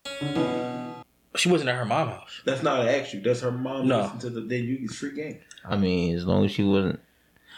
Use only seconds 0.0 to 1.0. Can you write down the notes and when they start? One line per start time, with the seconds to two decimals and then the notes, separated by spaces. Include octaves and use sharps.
0.06 C#4
0.21 D3
0.36 B2 E3